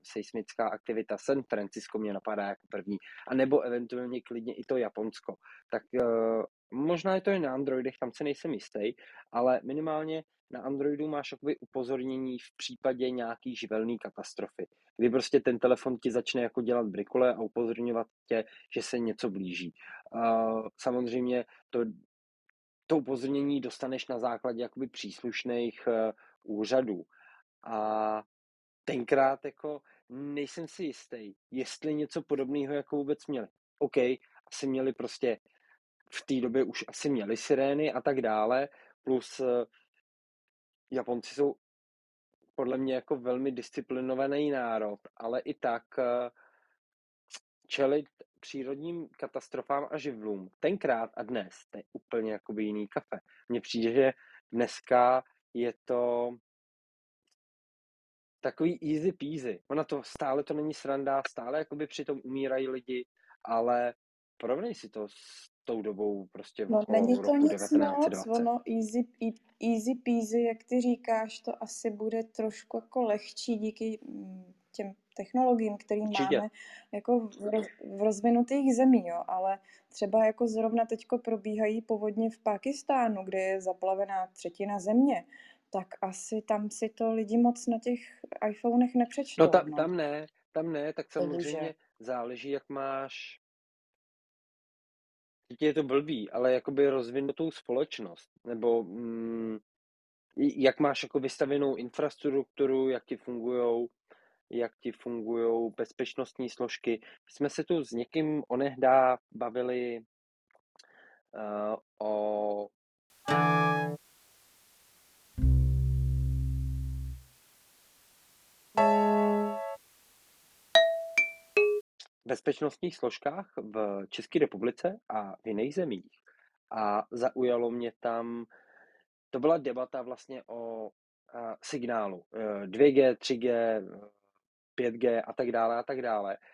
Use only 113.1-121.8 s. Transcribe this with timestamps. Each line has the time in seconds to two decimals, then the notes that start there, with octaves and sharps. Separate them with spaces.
113.28 D3 E3 D4 G#5 D6
115.38 C2 C3
118.77 G#3 C#5 E5 A5
120.75 E5
121.18 D7
121.57 G#4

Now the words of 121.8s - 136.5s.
bezpečnostních složkách v České republice a v jiných zemích. A zaujalo mě tam, to byla debata vlastně o uh, signálu uh, 2G, 3G, 5G a tak dále a tak dále.